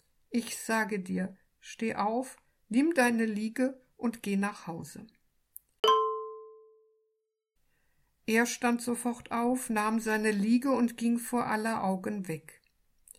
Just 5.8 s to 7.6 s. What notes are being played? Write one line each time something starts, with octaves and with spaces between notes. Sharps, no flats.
A4 C6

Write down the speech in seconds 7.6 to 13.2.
Er stand sofort auf, nahm seine Liege und ging vor aller Augen weg.